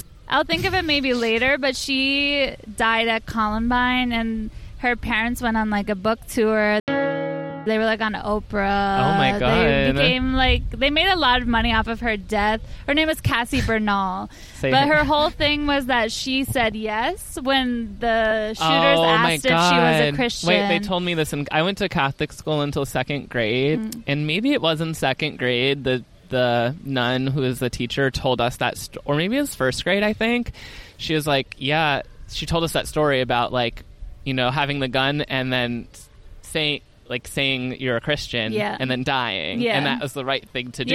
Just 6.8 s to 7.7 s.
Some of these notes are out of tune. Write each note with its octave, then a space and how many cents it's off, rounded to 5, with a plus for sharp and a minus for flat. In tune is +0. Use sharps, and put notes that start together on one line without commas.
D#3 +40 C#4 +0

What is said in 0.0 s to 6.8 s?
I'll think of it maybe later, but she died at Columbine and her parents went on like a book tour.